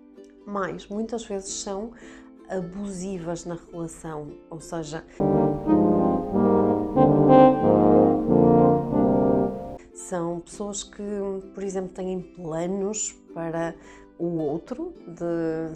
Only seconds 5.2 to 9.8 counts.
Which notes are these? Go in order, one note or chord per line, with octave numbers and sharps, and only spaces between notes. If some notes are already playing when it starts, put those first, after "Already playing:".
Already playing: D#2 D3 G3
A#3
G2 F3 G#3 D#4
C4
G#2 G3 A#3
A#3
D#2 D3 G3 A#3 C4
C4
G#2 F3 A#3
C4
F2 D3 F3 A#3
C4
D2 C3 G3 A#3 D4